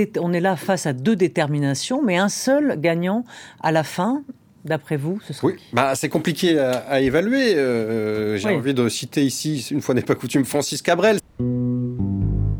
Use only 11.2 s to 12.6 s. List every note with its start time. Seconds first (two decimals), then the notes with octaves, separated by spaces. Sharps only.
11.39 B2
11.99 G2
12.22 G#1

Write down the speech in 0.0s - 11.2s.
on est là face à deux déterminations, mais un seul gagnant à la fin, d'après vous ce Oui, bah, c'est compliqué à, évaluer. Euh, j'ai envie de citer ici, une fois n'est pas coutume, Francis Cabrel.